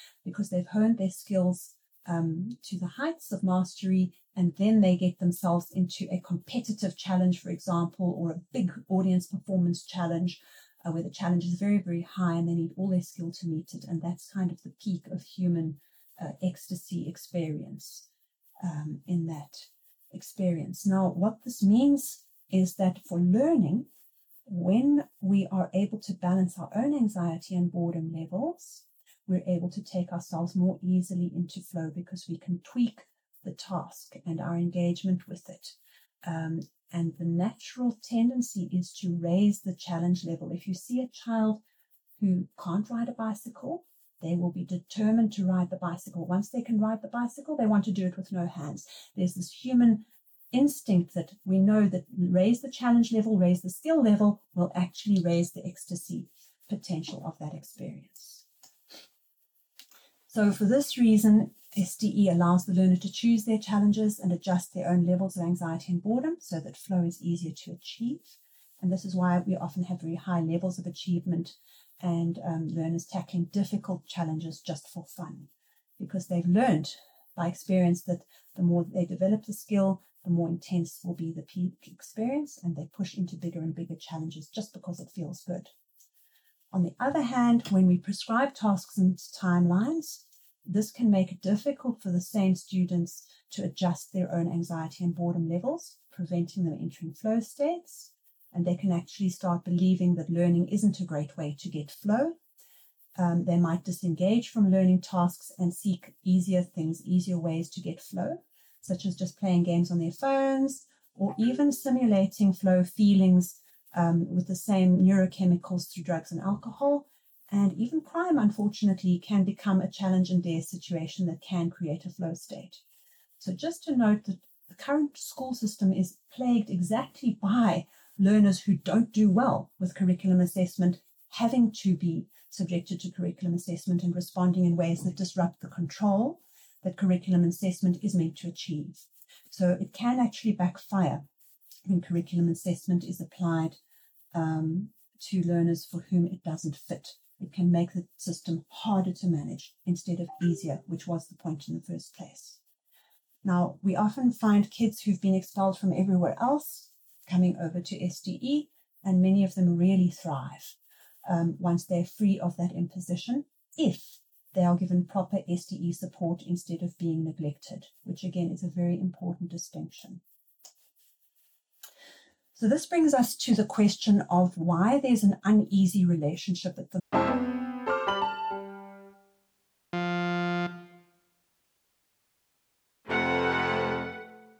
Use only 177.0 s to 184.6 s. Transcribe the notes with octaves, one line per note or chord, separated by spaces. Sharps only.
C2 F2 G#3 E4 C5 A5
B3 C4
A4 C5 D6 F6
G3 G4 D5 B5 F#7
A5
G3
F3
F2 C3 A3 B4 F#5